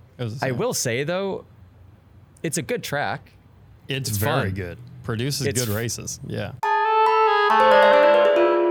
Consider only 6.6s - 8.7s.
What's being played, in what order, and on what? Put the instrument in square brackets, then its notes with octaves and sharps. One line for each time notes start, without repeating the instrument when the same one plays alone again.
[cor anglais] G#4 [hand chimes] A5
[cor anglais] A4
[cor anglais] A4 [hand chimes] B5
[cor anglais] G#4
[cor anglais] A3 [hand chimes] A5
[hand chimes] C5
[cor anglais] G#3 [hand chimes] D5
[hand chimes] E5
[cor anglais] D4 [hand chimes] D5
[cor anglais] E4 [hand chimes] D5
[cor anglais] F4 [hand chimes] B4
[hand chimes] G#4
[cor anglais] E4 [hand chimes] F4